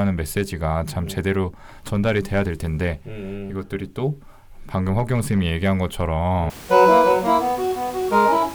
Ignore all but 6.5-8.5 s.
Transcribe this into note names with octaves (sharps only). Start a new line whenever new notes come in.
F#3 B4
A#3 E4
F#3
A#3 E4
B3
F#4
B3
F#4
G#3 A#4
C#4 E4